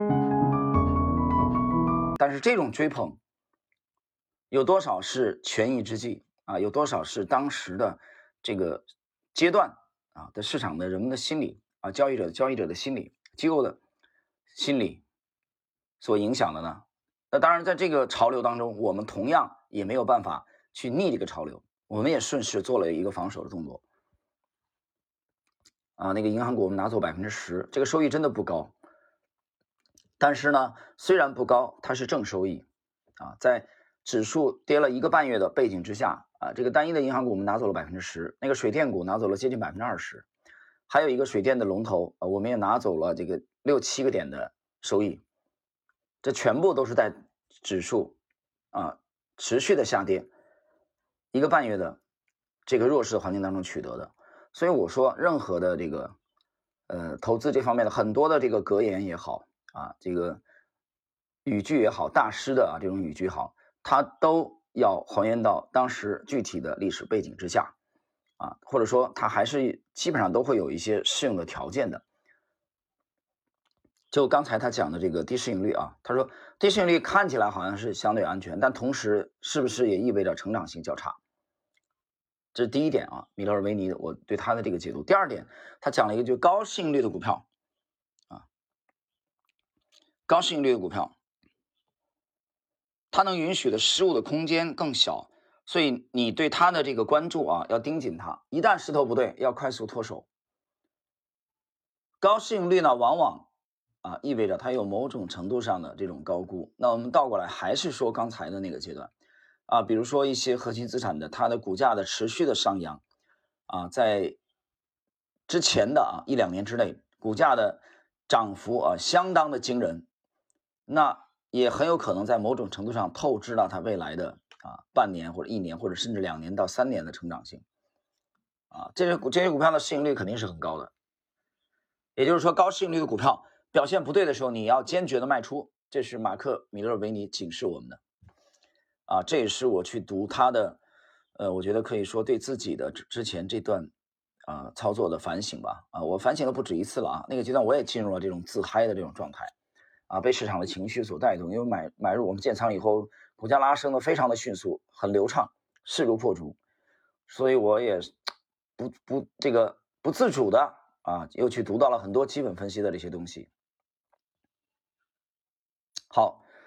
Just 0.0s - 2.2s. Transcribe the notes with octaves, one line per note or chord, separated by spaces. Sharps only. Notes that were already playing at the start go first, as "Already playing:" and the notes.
Already playing: G#3
C#3 F#5
G#5
C#3
D6
E1 C#6
C#6
E2
B5
B5
B1 C#6
C#6
E3 B5
D6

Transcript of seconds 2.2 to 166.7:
但是这种追捧有多少是权宜之计啊？有多少是当时的这个阶段啊的市场的人们的心理啊，交易者交易者的心理，机构的心理所影响的呢？那当然，在这个潮流当中，我们同样也没有办法去逆这个潮流。我们也顺势做了一个防守的动作，啊，那个银行股我们拿走百分之十，这个收益真的不高，但是呢，虽然不高，它是正收益，啊，在指数跌了一个半月的背景之下，啊，这个单一的银行股我们拿走了百分之十，那个水电股拿走了接近百分之二十，还有一个水电的龙头，啊，我们也拿走了这个六七个点的收益，这全部都是在指数啊持续的下跌。一个半月的这个弱势环境当中取得的，所以我说，任何的这个呃投资这方面的很多的这个格言也好啊，这个语句也好，大师的啊这种语句好，它都要还原到当时具体的历史背景之下啊，或者说它还是基本上都会有一些适用的条件的。就刚才他讲的这个低市盈率啊，他说低市盈率看起来好像是相对安全，但同时是不是也意味着成长性较差？这是第一点啊，米勒尔维尼我对他的这个解读。第二点，他讲了一个就高市盈率的股票啊，高市盈率的股票，它能允许的失误的空间更小，所以你对它的这个关注啊，要盯紧它，一旦势头不对，要快速脱手。高市盈率呢，往往。啊，意味着它有某种程度上的这种高估。那我们倒过来还是说刚才的那个阶段，啊，比如说一些核心资产的它的股价的持续的上扬，啊，在之前的啊一两年之内，股价的涨幅啊相当的惊人，那也很有可能在某种程度上透支了它未来的啊半年或者一年或者甚至两年到三年的成长性，啊，这些股这些股票的市盈率肯定是很高的，也就是说高市盈率的股票。表现不对的时候，你要坚决的卖出，这是马克·米勒维尼警示我们的。啊，这也是我去读他的，呃，我觉得可以说对自己的之前这段啊操作的反省吧。啊，我反省了不止一次了啊。那个阶段我也进入了这种自嗨的这种状态，啊，被市场的情绪所带动，因为买买入我们建仓以后，股价拉升的非常的迅速，很流畅，势如破竹，所以我也不不这个不自主的啊，又去读到了很多基本分析的这些东西。好，